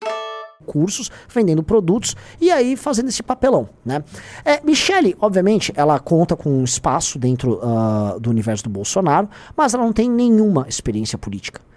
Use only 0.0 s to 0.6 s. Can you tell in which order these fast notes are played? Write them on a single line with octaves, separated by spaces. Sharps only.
A4 E5 D5